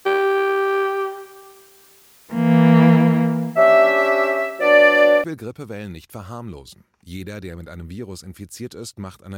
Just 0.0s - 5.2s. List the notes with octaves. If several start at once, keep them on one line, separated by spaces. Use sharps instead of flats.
G4
E3 A#3
C#4 D4 G4 E5
F#3 B3 D4 D5